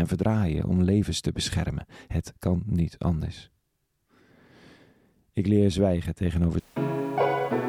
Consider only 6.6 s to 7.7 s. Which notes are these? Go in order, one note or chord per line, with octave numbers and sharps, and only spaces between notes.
C#3 E3
G#4 B4 C#5 F5 F#5
B2 E4 A4